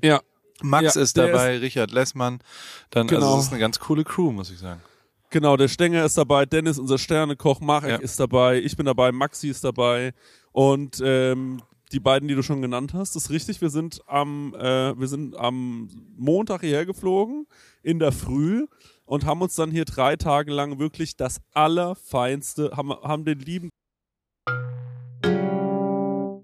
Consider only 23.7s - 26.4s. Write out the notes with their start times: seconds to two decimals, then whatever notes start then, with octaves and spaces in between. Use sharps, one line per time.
24.47 B2 F6
25.24 C#3 F#3 G3 C#4 F4 G#4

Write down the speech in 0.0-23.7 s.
Ja, Max Ja, ist dabei, Richard Lessmann. Dann, Genau. also, das ist eine ganz coole Crew, muss ich sagen. Genau, der Stenger ist dabei, Dennis, unser Sternekoch, Marek Ja. ist dabei, ich bin dabei, Maxi ist dabei und ähm, die beiden, die du schon genannt hast, ist richtig. Wir sind am, äh, wir sind am Montag hierher geflogen in der Früh und haben uns dann hier drei Tage lang wirklich das allerfeinste, haben, haben den lieben